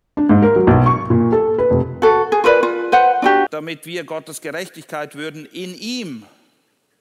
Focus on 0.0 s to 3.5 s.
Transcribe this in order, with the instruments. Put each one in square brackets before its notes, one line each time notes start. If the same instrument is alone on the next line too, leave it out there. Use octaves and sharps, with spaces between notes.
[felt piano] D4
G#2
A#4
F#3
B1
C#6
A#2
A4
B4
F1
[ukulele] F#4 A4
G#4
F4 A#4 B4 D5
F4
B4 C5 F#5
D4 F#4 G4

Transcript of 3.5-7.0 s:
Damit wir Gottes Gerechtigkeit würden in ihm.